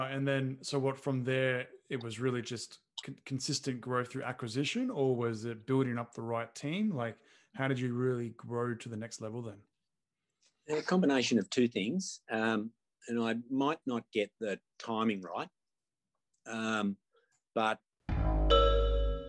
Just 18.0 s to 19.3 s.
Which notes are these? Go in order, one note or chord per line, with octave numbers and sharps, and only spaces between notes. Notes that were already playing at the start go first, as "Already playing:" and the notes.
G#1 C#4
A#4 C#5 E6